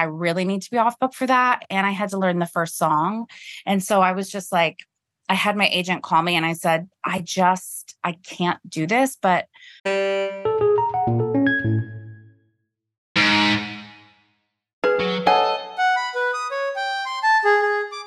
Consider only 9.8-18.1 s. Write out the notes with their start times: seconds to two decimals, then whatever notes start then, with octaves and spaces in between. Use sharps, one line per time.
9.86 G3
10.45 A4
10.61 G#4
10.78 A#5
10.94 F#5
11.07 A#2
11.20 A4
11.35 C#4
11.47 G#6
11.65 A2
13.17 G#2
14.84 G#4 B4
15.00 F#3
15.27 A4 C#5 D#5 F#5 G#5
15.78 F#5
15.96 B5
16.15 B4
16.33 D#6
16.51 C#5
16.76 G5
17.06 C6
17.23 A5
17.45 G#4
17.62 G#4
17.92 D6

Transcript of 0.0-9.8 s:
i really need to be off book for that. And i had to learn the first song. And so i was just like i had my agent call me and i said i just i can't do this but